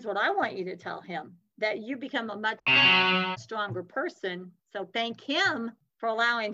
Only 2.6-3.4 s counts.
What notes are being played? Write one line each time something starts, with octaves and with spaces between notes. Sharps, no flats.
C3
C#4
F#3